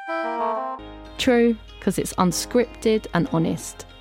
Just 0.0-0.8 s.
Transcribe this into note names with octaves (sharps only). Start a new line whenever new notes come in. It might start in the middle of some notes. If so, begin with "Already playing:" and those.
Already playing: G5
E4
A#3
A3
C4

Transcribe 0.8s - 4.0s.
True, because it's unscripted and honest.